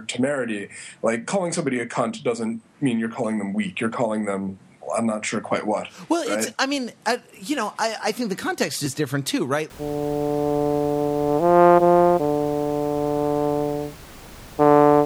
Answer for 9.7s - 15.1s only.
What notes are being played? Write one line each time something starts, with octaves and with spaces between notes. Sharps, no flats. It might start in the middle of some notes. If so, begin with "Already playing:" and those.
D3
F3
F3
D3
D3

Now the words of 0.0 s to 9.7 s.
temerity. Like calling somebody a cunt doesn't mean you're calling them weak. You're calling them. I'm not sure quite what. Well, right? it's. I mean, uh, you know, I, I think the context is different too, right?